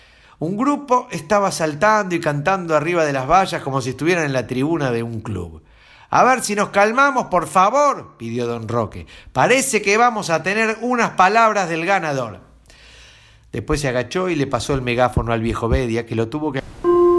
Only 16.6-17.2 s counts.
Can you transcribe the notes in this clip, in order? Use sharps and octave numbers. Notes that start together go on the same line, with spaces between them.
F4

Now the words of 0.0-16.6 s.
Un grupo estaba saltando y cantando arriba de las vallas como si estuvieran en la tribuna de un club. A ver si nos calmamos, por favor, pidió don Roque. Parece que vamos a tener unas palabras del ganador. Después se agachó y le pasó el megáfono al viejo Bedia, que lo tuvo que